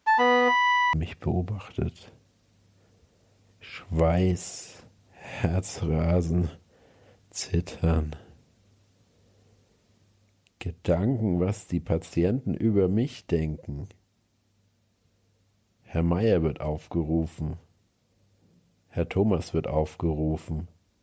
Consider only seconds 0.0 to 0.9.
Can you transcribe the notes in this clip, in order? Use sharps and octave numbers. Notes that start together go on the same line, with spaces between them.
A5
B3 B5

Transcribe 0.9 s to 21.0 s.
mich beobachtet. Schweiß, Herzrasen, Zittern. Gedanken, was die Patienten über mich denken. Herr Meier wird aufgerufen. Herr Thomas wird aufgerufen.